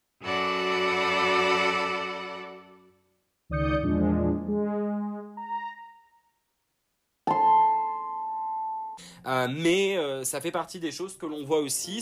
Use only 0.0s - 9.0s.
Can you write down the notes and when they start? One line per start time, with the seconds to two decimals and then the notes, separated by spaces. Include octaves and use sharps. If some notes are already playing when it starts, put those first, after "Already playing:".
0.22 F#2 F#4 A4 D5 F#5 B5
3.50 C#2 D#3 D5 D#6 G6 C#7
3.83 E2 A#2 F3 G#3 D4
4.48 G#3
5.37 A#5
7.27 A5 C6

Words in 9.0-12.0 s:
Euh, mais ça fait partie des choses que l'on voit aussi.